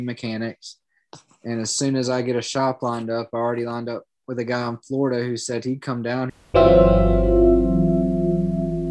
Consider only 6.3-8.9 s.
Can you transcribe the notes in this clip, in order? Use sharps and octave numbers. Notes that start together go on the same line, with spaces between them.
G1 E3 F#3 C4 F4 E5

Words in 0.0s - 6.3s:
mechanics. And as soon as I get a shop lined up, I already lined up with a guy in Florida who said he'd come down